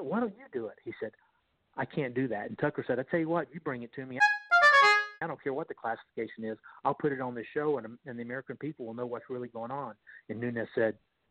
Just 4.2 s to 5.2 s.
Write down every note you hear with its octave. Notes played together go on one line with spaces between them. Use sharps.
G#5
F5
D5
C#5
G#4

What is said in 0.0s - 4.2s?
Why don't you do it?" He said, I can't do that. And Tucker said, I tell you what, you bring it to me.